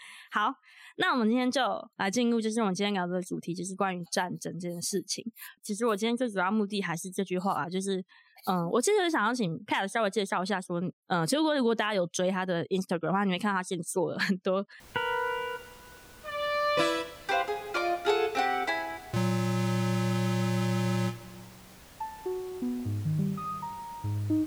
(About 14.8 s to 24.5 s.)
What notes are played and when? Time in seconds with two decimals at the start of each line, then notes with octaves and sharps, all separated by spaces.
14.96 A#4 B4
16.26 D5
16.77 E4 B4
17.29 G4 B4 C5 F5
17.48 G#4
17.74 F4 D5 D#5 D6
18.05 F4 G#4 A4 F#5
18.35 C4 G4 F#5
18.67 E4 G#5
19.14 A#2 F#3
22.00 A5
22.26 F#4
22.62 B3
22.85 G#2
23.05 D#3
23.19 G3
23.37 D#6
23.62 A#5
24.04 G#2
24.30 D#4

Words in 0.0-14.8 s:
好，那我们今天就来进入，就是我们今天聊的主题，就是关于战争这件事情。其实我今天最主要目的还是这句话啊，就是。嗯，我其实想要请 Pat 稍微介绍一下，说，嗯，其实如果如果大家有追他的 Instagram 的话，你会看到他现在做了很多